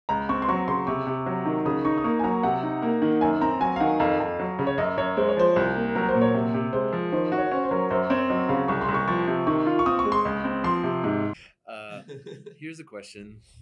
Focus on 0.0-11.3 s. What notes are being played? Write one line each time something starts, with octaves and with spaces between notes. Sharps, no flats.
C#2 A#5
C4 C#6
C6
F#3 C#6
C#3 C6
C3 C#6
C3
F#3
D#3
C#3 D#6
D#4 C#6
D#6
A#3 C#6
G#5
F#3 A#5
C3 F#5
D#4
A#3
D#3
F#2 G#5
C4 A#5
F#3 G#5
F5
D#3 F#5
F2 F5
F2
F#3
C#3
C#5
F#2 D#5
F#2 C#5
G#3 C5
C#5
F3 C5
C2
A#3
F#3 A#4
C5
A#2
C#5
C3
C3
G#3 C5
F3
D#3 C5
F#4
C#5
C#4 C5
C5
F#3 A#4
F#2 C5
C4 C#5
F#3 D#5
C#3 F5
C2 C#6
C6
C2
C#6
F3 C#6
C3
D#3 C#6
F4
C#6
C4 D#6
C#6
G#3
C6
C#2
C4
F3 C6
C3
G#2